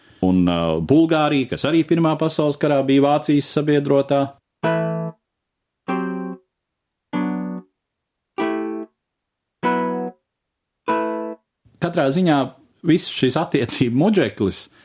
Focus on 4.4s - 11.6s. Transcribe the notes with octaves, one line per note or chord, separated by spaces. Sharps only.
E3 A3 E4 B4 E5
F#3 C4 G4 C5
F#3 B3 D4
A3 E4 G4
F#3 B3 E4 B4
A3 E4 B4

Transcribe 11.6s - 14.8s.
Katrā ziņā viss šis attiecību muģeklis